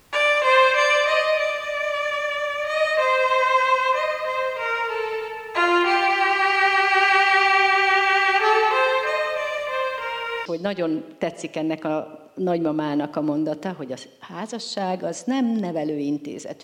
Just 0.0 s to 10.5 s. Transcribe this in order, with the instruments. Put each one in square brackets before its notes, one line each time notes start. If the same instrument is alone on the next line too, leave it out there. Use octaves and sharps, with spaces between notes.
[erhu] D5
C5
D5
D#5
D5
D#5
C5
D#5
C5
A#4
A4
F4
G4
A4
C5
D#5
D5
C5
A#4